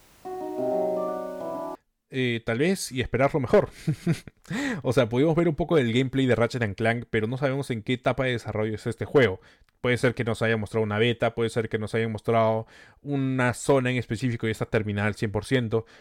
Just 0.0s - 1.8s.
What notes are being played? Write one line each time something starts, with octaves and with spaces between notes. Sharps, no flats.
F#4
D#4
C3
F#3
D5
F#5
E3
D4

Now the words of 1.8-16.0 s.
eh, tal vez y esperar lo mejor. o sea, pudimos ver un poco del gameplay de Ratchet Clank, pero no sabemos en qué etapa de desarrollo es este juego. Puede ser que nos haya mostrado una beta, puede ser que nos haya mostrado una zona en específico y está terminada al 100%,